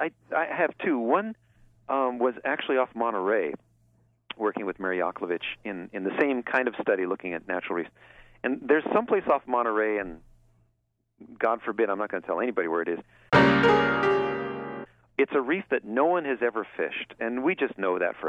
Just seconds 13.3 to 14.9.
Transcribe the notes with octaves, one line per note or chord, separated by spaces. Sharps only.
C#2 C#3 G3 A#3 A#4
A#4
G#4
G4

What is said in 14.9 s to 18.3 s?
It's a reef that no one has ever fished, and we just know that for